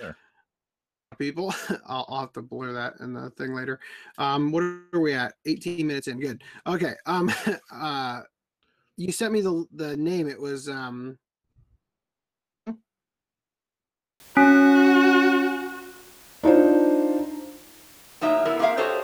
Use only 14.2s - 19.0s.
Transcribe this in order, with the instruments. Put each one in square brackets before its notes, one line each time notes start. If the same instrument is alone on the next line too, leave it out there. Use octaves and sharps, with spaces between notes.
[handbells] C#4 [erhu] F#4
[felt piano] D4 D#4 F4 C5
[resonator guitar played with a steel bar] A2 F#3 A#3 D#4 E5
B3 E4 A4 A#4
A#3 C4 G#4 A#4 E5 F5
F#4 G4 A4 C5 C#5 D#5